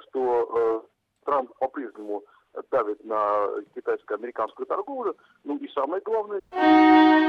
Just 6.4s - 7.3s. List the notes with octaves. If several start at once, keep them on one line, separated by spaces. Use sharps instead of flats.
D#4 F#4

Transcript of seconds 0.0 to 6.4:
что э, Трамп по-прежнему давит на китайско-американскую торговлю. Ну и самое главное,